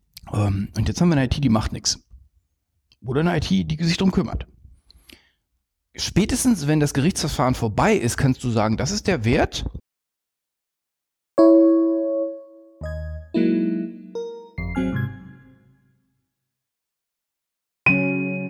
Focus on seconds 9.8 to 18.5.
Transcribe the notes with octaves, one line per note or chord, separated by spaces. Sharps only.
E4 C#5
D#2 D#5 G#6
F#3 G#3 A#3 D#4 E4
A#4
G1 F2 C7
G#1 F#3 C4 G#5 F6
G#2 C3 G#6
C#3 F#3 C#4 D#7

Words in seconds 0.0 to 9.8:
Ähm, und jetzt haben wir eine IT, die macht nichts. Oder eine IT, die sich drum kümmert. Spätestens, wenn das Gerichtsverfahren vorbei ist, kannst du sagen, das ist der Wert,